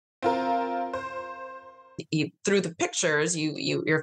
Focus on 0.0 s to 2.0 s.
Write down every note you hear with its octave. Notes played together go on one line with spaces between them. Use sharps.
C4 F4 A#4
C5